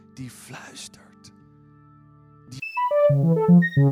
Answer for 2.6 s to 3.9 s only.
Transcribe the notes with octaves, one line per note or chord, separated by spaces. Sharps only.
E7
B5
D5
C#3
E3
A4
F3
A#6
C#3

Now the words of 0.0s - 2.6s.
Die fluistert. Die